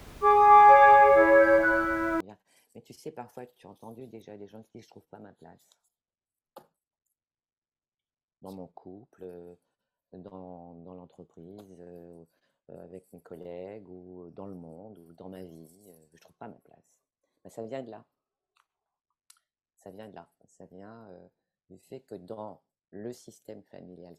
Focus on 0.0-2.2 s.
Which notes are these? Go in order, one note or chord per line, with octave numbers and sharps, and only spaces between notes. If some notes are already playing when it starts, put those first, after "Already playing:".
G#4 D6
D#6
D6
C#5
E4
G6
E4 F#6